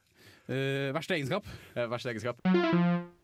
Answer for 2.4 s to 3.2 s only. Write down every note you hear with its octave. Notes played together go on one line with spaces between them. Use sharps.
F#3
F4
E4
F3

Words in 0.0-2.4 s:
Eh, verste egenskap? Uh, Verste egenskap?